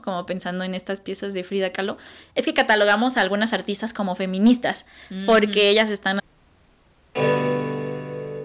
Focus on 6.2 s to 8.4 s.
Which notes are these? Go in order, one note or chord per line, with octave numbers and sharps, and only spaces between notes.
G2 B2 D3 A3 B3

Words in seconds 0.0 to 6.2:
como pensando en estas piezas de Frida Kahlo, es que catalogamos a algunas artistas como feministas, porque ellas están